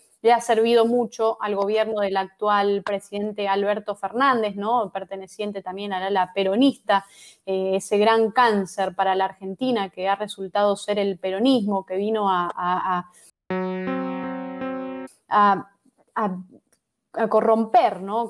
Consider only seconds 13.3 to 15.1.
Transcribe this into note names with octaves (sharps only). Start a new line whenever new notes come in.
F#3
C4
C4
C4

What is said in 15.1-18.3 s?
a, a corromper, ¿no?